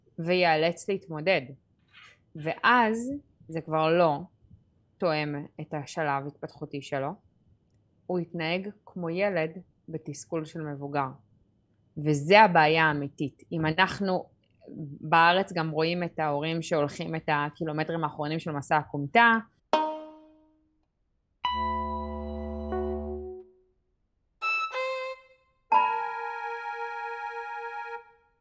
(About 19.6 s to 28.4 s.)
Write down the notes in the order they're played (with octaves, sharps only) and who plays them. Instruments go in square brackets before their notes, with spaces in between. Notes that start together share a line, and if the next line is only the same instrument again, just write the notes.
[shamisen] D#4
[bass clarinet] D2 [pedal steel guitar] B5
[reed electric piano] F#4
[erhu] E6
C5
[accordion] A#4 G#5 [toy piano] A5 B5